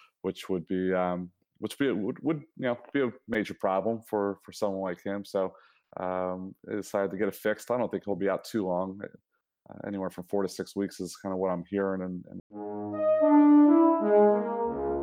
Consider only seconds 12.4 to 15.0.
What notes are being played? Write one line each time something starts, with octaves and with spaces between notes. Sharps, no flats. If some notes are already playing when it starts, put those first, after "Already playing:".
G#2
D#5
D4
E4
G#3
A#3
C#2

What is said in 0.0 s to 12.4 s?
which would be um, which be would, would you know be a major problem for for someone like him. So um, decided to get it fixed. I don't think he'll be out too long. Uh, anywhere from four to six weeks is kind of what I'm hearing and, and